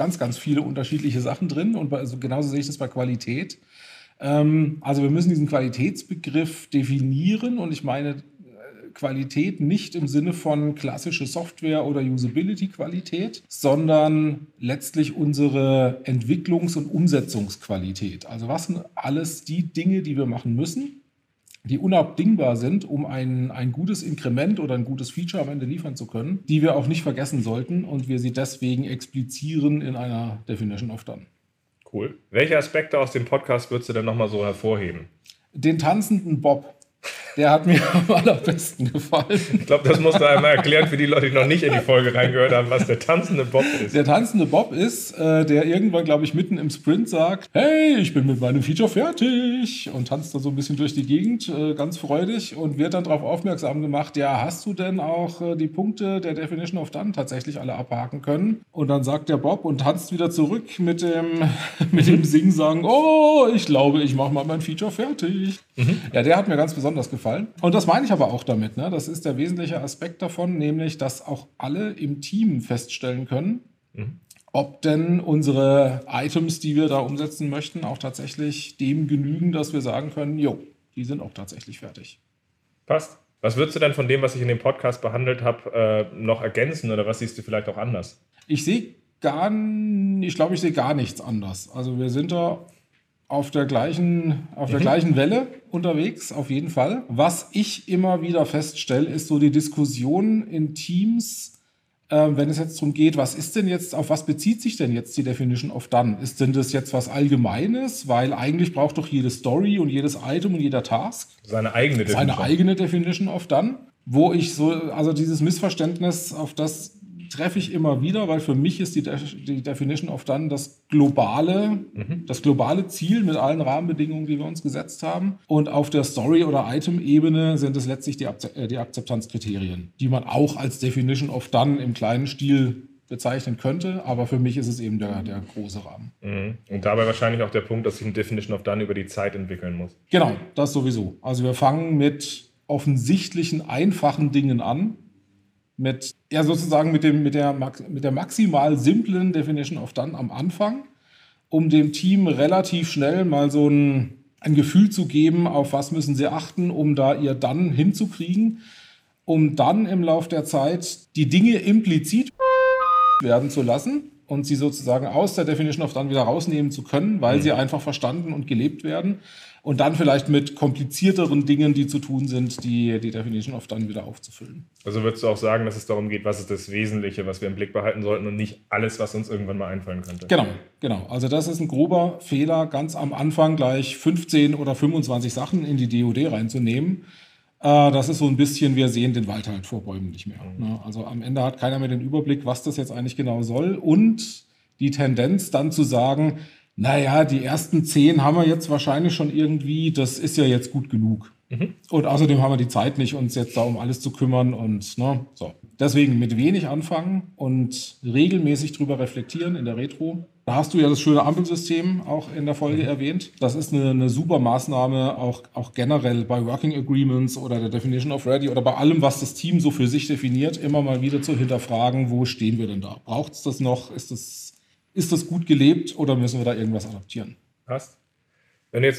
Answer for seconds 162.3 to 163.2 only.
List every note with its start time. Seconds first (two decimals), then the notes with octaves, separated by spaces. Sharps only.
162.41 C5
162.81 D#6